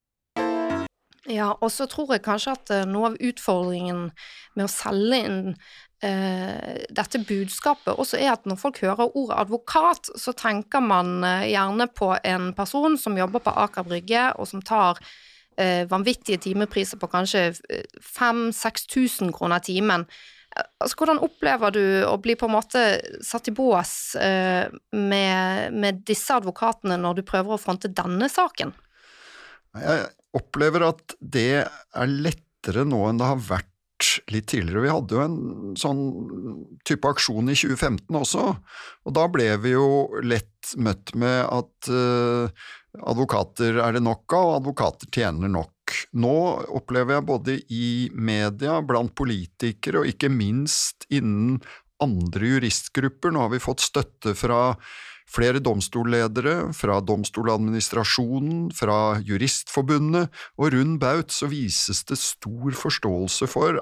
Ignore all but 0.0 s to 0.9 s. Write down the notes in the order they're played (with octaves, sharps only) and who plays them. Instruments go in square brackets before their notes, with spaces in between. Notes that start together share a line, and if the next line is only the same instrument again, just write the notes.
[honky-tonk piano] A#3 A4 C5 [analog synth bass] E4
[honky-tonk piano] F#2